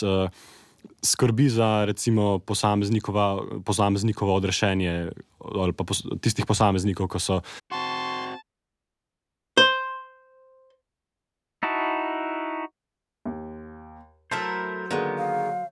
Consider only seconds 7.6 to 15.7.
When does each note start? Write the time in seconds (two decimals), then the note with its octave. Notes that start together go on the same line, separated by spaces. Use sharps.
7.72 C4 F#4 A5 C6 C#6
9.57 C5
11.63 D#4 E4 F#4 A5
13.26 D#2
14.31 F#3 A3 E4 A4 A#4 C5 A5
14.91 D3 D#3 G#3 A#3 B3
15.18 F5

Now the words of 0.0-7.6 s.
Uh, skrbi za recimo, posameznikovo odrešenje ali pa pos, tistih posameznikov, ki so